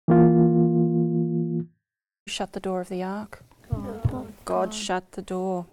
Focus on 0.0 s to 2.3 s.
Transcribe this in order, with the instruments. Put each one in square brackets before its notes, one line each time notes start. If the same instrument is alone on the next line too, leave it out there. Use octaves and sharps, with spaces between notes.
[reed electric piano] E3 A#3 F4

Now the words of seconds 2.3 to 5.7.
shut the door of the ark? God. God shut the door.